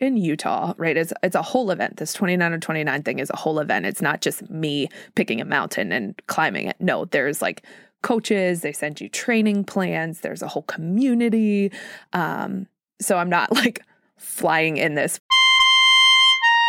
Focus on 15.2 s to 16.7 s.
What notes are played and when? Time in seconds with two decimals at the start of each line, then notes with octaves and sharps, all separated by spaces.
15.31 C6
15.59 C6
16.43 A#5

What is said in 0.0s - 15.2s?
in Utah, right? It's, it's a whole event. This 29029 thing is a whole event. It's not just me picking a mountain and climbing it. No, there's like coaches, they send you training plans, there's a whole community. Um, so I'm not like flying in this